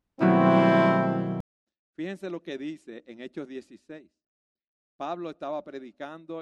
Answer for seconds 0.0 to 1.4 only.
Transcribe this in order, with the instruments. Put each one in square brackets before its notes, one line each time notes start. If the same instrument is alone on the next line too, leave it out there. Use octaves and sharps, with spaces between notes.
[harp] B2 D#3 F#3 [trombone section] G3 A3 C4 [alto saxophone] E4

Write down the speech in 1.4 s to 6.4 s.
Fíjense lo que dice en Hechos 16. Pablo estaba predicando,